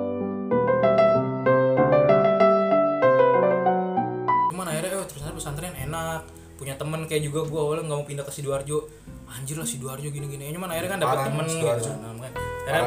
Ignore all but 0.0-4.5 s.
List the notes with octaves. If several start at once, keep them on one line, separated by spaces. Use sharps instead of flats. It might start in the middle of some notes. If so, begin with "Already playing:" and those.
Already playing: G2 B3 D5
G3
E1 B4
C5
G3 E5
E5
C3
C3 C5
D2 C5
D5
G3 E5
E5
G3 E5
D3 E5
C3 C5
B4
F#3 C5
D5
C5
F#3 F#5
B1 G5
B5